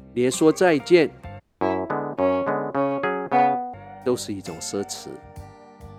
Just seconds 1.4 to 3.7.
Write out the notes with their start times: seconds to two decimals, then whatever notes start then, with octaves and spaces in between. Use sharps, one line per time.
1.61 F#2 E4
1.90 D3 G#3 B3
2.18 F#2 C#4
2.47 D3 G#3 B3
2.75 C#3 C#4
3.03 F#3 C#4 G#4
3.32 C#3 B3